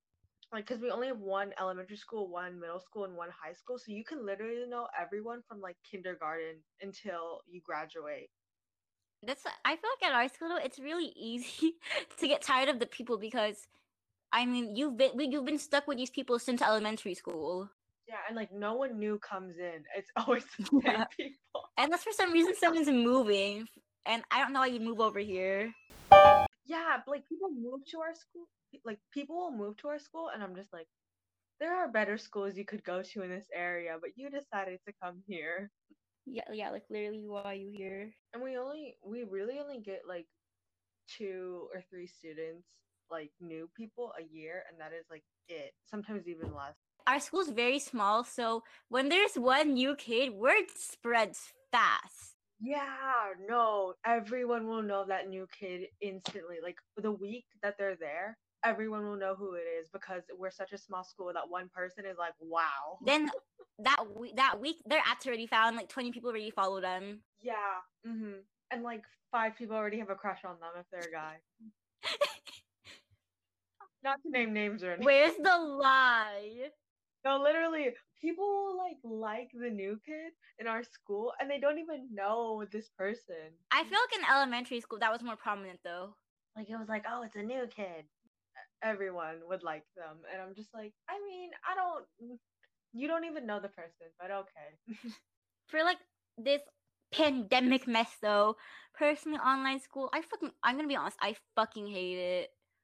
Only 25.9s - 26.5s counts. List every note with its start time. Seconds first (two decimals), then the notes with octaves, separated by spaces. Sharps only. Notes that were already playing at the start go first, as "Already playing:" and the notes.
26.12 D5 G5
26.25 G#5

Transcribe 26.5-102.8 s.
Yeah, but, like people move to our school. Like people will move to our school, and I'm just like, there are better schools you could go to in this area, but you decided to come here. Yeah, yeah, like literally, why are you here? And we only, we really only get like two or three students, like new people a year, and that is like it. Sometimes even less. Our school's very small, so when there's one new kid, word spreads fast. Yeah, no, everyone will know that new kid instantly. Like the week that they're there, everyone will know who it is because we're such a small school that one person is like, wow. Then that week, that week, their ads already found like 20 people already follow them. Yeah. Mm-hmm. And like five people already have a crush on them if they're a guy. Not to name names or anything. Where's the lie? No, literally, people like like the new kid in our school, and they don't even know this person. I feel like in elementary school that was more prominent though. Like it was like, oh, it's a new kid, everyone would like them. And I'm just like, I mean, I don't you don't even know the person, but okay. For like this pandemic mess though, personally online school, I fucking I'm gonna be honest, I fucking hate it.